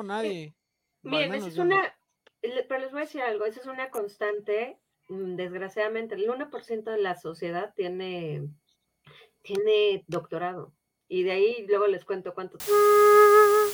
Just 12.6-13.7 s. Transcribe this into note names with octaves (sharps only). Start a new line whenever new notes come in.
G#4